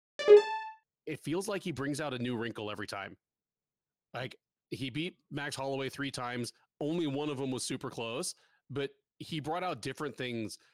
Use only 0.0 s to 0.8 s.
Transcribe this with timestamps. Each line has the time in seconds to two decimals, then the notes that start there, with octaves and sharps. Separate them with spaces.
0.19 D5
0.28 G#4
0.37 A5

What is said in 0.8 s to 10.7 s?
it feels like he brings out a new wrinkle every time. Like he beat Max Holloway three times, only one of them was super close, but he brought out different things